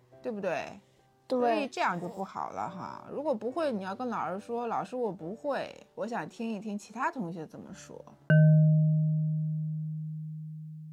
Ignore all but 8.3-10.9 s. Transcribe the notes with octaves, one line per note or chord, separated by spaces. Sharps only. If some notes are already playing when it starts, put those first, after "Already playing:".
Already playing: D#3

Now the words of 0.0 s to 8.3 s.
对不对？”对所以，这样就不好了哈。如果不会，你要跟老师说：“老师，我不会，我想听一听其他同学怎么说，